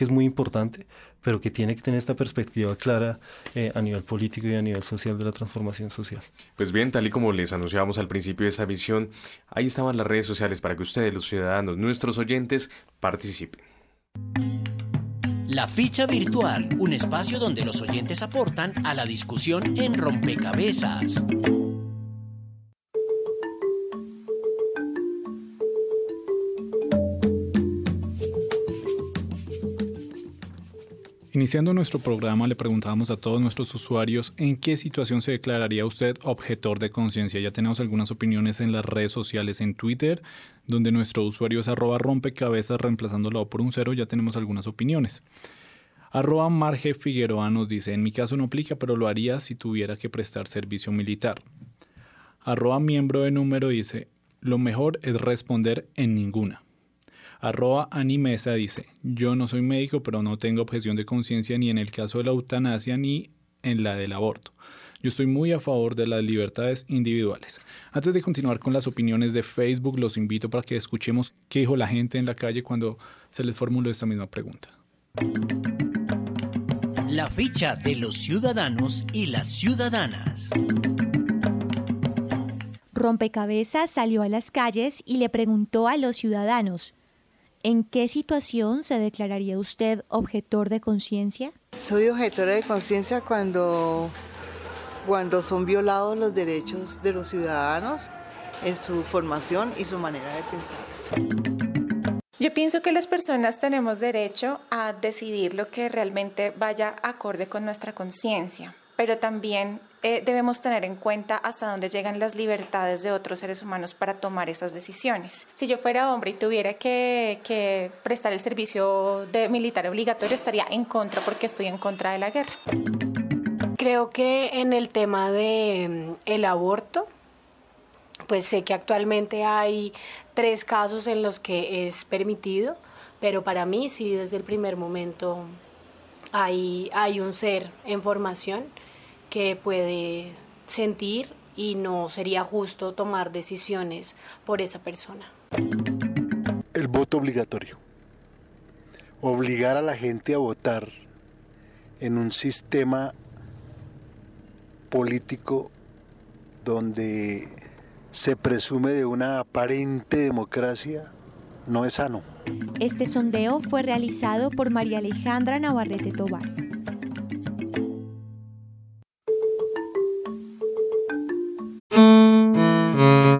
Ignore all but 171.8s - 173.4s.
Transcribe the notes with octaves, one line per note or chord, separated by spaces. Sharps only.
A3
E3
C#3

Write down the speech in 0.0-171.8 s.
es muy importante, pero que tiene que tener esta perspectiva clara eh, a nivel político y a nivel social de la transformación social. Pues bien, tal y como les anunciábamos al principio de esta visión, ahí estaban las redes sociales para que ustedes, los ciudadanos, nuestros oyentes, participen. La ficha virtual, un espacio donde los oyentes aportan a la discusión en rompecabezas. Iniciando nuestro programa le preguntábamos a todos nuestros usuarios en qué situación se declararía usted objetor de conciencia. Ya tenemos algunas opiniones en las redes sociales, en Twitter, donde nuestro usuario es arroba rompecabezas reemplazándolo por un cero, ya tenemos algunas opiniones. Arroba Marge Figueroa nos dice, en mi caso no aplica, pero lo haría si tuviera que prestar servicio militar. Arroba miembro de número dice, lo mejor es responder en ninguna. Arroba Animesa dice, yo no soy médico, pero no tengo objeción de conciencia ni en el caso de la eutanasia ni en la del aborto. Yo estoy muy a favor de las libertades individuales. Antes de continuar con las opiniones de Facebook, los invito para que escuchemos qué dijo la gente en la calle cuando se les formuló esta misma pregunta. La ficha de los ciudadanos y las ciudadanas. Rompecabezas salió a las calles y le preguntó a los ciudadanos, ¿en qué situación se declararía usted objetor de conciencia? Soy objetora de conciencia cuando cuando son violados los derechos de los ciudadanos en su formación y su manera de pensar. Yo pienso que las personas tenemos derecho a decidir lo que realmente vaya acorde con nuestra conciencia, pero también eh, debemos tener en cuenta hasta dónde llegan las libertades de otros seres humanos para tomar esas decisiones. Si yo fuera hombre y tuviera que, prestar el servicio de militar obligatorio, estaría en contra porque estoy en contra de la guerra. Creo que en el tema de mm, el aborto, pues sé que actualmente hay tres casos en los que es permitido, pero para mí sí desde el primer momento hay, hay un ser en formación que puede sentir y no sería justo tomar decisiones por esa persona. El voto obligatorio. Obligar a la gente a votar en un sistema político donde se presume de una aparente democracia no es sano. Este sondeo fue realizado por María Alejandra Navarrete Tobar.